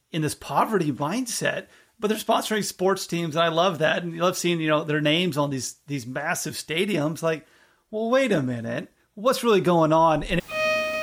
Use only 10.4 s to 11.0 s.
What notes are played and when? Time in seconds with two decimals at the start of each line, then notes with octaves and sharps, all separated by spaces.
10.50 D#5